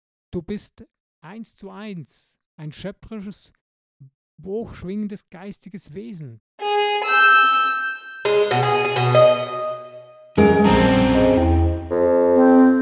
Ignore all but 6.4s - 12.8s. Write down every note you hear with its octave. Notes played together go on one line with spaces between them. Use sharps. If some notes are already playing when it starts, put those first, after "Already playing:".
G#4
E6 G6
G#3
B2
G#4
G#4
B2
D#5
F#2 G#3 A#4
A#1 F#2 G3 C4 A5 A#5
G#4 C5 D#5
E2 E4 G5
F2
C4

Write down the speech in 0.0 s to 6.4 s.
du bist eins zu eins ein schöpferisches hochschwingendes geistiges Wesen.